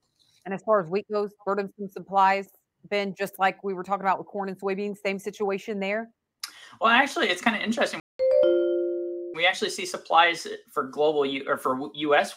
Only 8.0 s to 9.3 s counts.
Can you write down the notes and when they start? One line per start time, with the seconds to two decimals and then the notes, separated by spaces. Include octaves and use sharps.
8.19 C5
8.31 D5
8.43 F4